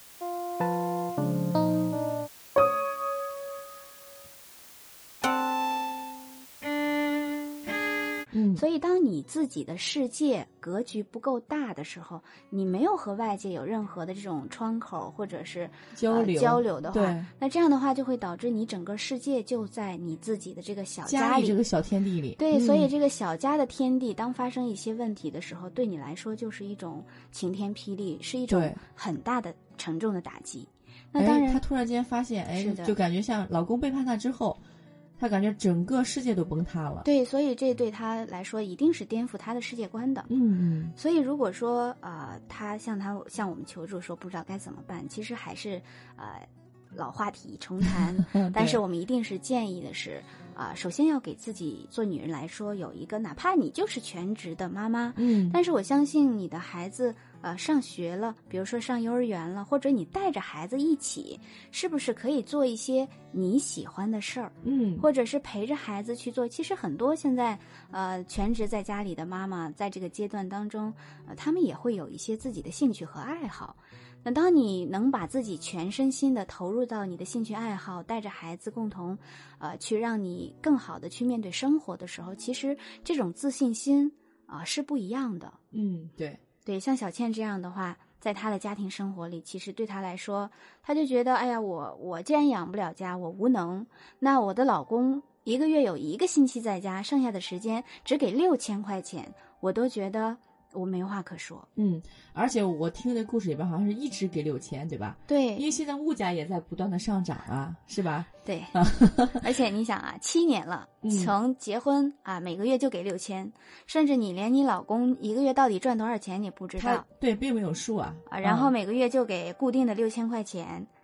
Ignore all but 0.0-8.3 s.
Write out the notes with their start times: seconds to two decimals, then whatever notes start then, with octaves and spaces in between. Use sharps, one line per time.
0.21 F4
0.60 F3 B4 A5
1.17 C#3 F3 G#3 D4
1.55 A#2 D#4
1.92 D4
2.56 C#5 D#6
5.24 C4 F#5 A5
6.62 D4
7.65 D4 G#4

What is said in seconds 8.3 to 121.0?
嗯，所以，当你自己的世界格局不够大的时候，你没有和外界有任何的这种窗口或者是交流呃、交流的话，那这样的话就会导致你整个世界就在你自己的这个小家里。家这个小天地里，对，嗯所以这个小家的天地，当发生一些问题的时候，对你来说就是一种晴天霹雳，是一种很大的沉重的打击。那当哎，然，她突然间发现，哎就感觉像老公背叛她之后，她感觉整个世界都崩塌了。对，所以这对她来说一定是颠覆她的世界观的。嗯嗯，所以，如果说呃，她向她向我们求助说不知道该怎么办，其实还是呃老话题重谈。但是我们一定是建议的是啊、首先要给自己做女人来说有一个，哪怕你就是全职的妈妈，嗯，但是我相信你的孩子呃上学了，比如说上幼儿园了，或者你带着孩子一起，是不是可以做一些你喜欢的事儿？嗯，或者是陪着孩子去做。其实很多现在呃全职在家里的妈妈，在这个阶段当中，呃，他们也会有一些自己的兴趣和爱好。那当你能把自己全身心的投入到你的兴趣爱好，带着孩子共同，呃，去让你更好的去面对生活的时候，其实这种自信心啊、是不一样的。嗯，对，对，像小倩这样的话，在她的家庭生活里，其实对她来说，她就觉得，哎呀，我我既然养不了家，我无能，那我的老公一个月有一个星期在家，剩下的时间只给六千块钱，我都觉得我没话可说。嗯，而且我听的故事里边好像是一直给六千，对吧？对因为现在物价也在不断的上涨啊，是吧？对，而且你想啊，七年了，嗯从结婚啊每个月就给六千，甚至你连你老公一个月到底赚多少钱你不知道。对并没有数啊，啊，然后嗯每个月就给固定的六千块钱，